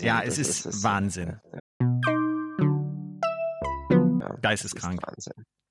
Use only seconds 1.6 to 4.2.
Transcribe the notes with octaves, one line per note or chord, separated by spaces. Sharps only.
B2
D#4 C6 D6 G6
D3 F#3
E5 E7
C#2 B5
D3 F3 F#3 B3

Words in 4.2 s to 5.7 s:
Geisteskrank. Wahnsinn.